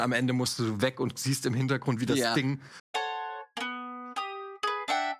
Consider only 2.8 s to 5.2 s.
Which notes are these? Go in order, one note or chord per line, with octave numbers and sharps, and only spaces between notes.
A4 C5 C#5 F#5
A#3 B3
G4 D#6
G#4 B4
D4 E5 F#5 G5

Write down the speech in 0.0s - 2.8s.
am Ende musst du weg und siehst im Hintergrund, wie das ja. Ding